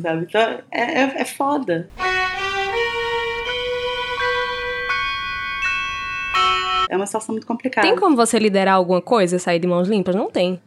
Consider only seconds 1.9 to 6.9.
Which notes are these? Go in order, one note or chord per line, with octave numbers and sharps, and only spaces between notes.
F#4 C#6 F#6 B6
G4
A#4 A#6 D7 F#7
B4 F#6 C#7 G7
C#6 G6 B6
C#6 F#6 C#7
F#6 A#6 E7
F#4 C#6 E6 A#6 C#7 G7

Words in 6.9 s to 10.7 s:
É uma situação muito complicada. Tem como você liderar alguma coisa e sair de mãos limpas? Não tem.